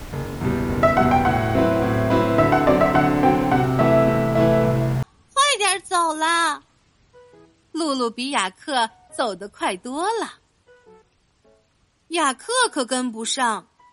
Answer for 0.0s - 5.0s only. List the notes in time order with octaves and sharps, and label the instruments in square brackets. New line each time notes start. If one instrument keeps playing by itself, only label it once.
[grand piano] F#1
E2 B2 G3
F#1
[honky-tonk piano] E5
[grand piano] E2 B2 G3 [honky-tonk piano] F#5
[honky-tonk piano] G5
[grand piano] A2 [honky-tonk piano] F#5
[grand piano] F#3 C4 E4 B4
A2
F#3 C4 E4 B4
[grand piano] D3 [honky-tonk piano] E5
[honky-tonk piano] F#5
[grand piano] F#3 C4 [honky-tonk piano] D5
[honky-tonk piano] E5
[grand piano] D3 [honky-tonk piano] F#5
[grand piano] F#3 C4 [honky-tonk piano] G5
[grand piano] C3 [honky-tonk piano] F#5
[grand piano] E3 A3 E4 [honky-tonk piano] E5
[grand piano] C3
E3 A3 E4
C2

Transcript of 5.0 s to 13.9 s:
快点走啦！露露比雅克走得快多了。雅克可跟不上，